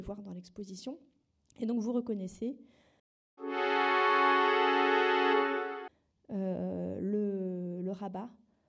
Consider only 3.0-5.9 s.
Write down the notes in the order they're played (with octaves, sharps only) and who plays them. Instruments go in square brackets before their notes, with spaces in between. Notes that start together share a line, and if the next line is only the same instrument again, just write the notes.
[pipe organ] C#4 F#4 G#4 A4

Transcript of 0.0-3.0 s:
voir dans l'exposition. Et donc vous reconnaissez